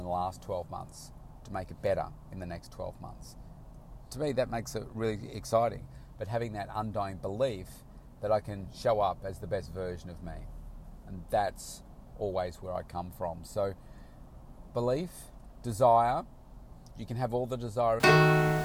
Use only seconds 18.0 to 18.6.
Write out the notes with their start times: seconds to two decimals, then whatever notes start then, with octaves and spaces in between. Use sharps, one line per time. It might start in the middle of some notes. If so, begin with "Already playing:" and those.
18.03 D#3 A3 F#4